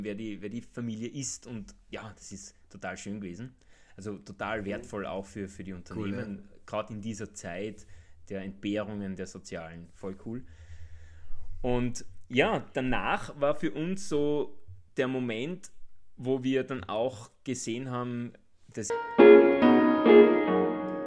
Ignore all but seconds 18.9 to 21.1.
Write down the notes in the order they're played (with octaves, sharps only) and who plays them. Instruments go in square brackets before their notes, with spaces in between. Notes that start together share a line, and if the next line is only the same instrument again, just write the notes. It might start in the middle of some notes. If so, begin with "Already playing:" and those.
Already playing: [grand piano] A#4
[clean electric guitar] A#3 F4 G#4 [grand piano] C#4
[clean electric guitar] B2 [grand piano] D#4
[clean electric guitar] A#3 F4 G#4
F#2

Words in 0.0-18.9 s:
wer die, wer die Familie ist und ja, das ist total schön gewesen. Also total wertvoll auch für, für die Unternehmen, cool, ja. gerade in dieser Zeit der Entbehrungen der Sozialen, voll cool. Und ja, danach war für uns so der Moment, wo wir dann auch gesehen haben, das